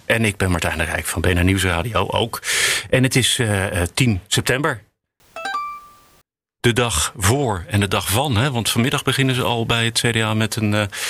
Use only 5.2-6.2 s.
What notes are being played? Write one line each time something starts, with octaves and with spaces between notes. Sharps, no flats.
E5
G5
D6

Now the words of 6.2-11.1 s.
De dag voor en de dag van. Hè? Want vanmiddag beginnen ze al bij het CDA met een, eh,